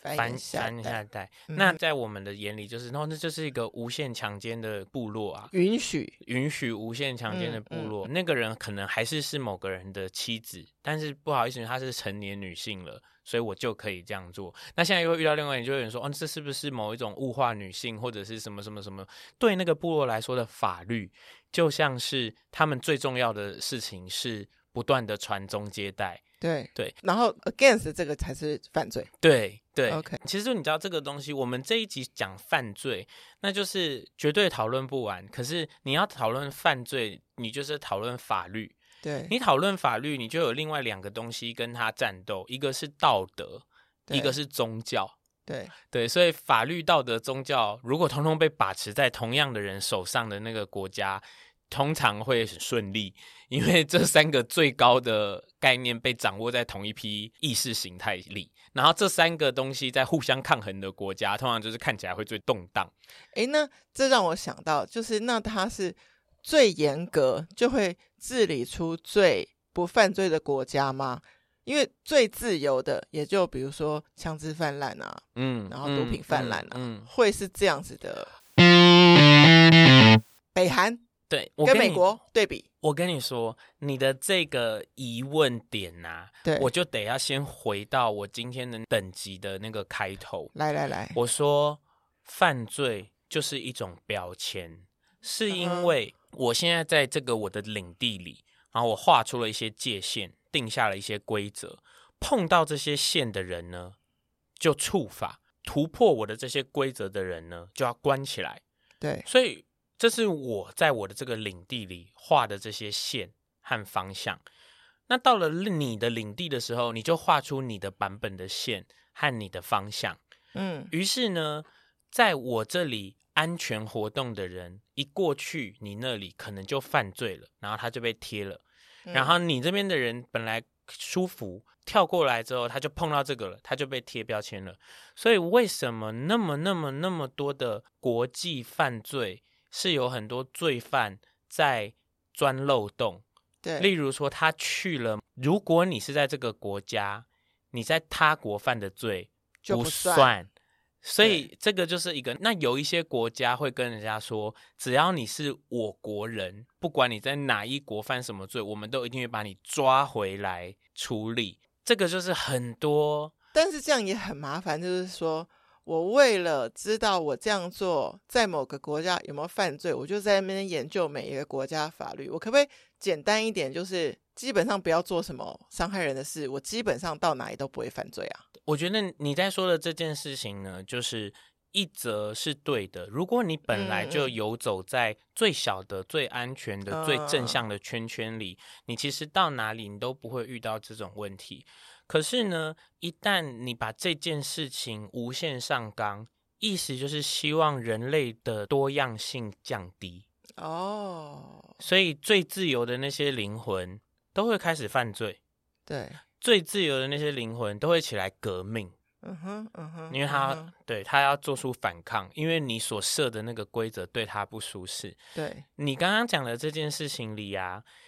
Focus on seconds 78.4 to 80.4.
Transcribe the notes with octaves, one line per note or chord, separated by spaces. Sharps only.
F3
D3
E3
E3
C3
A2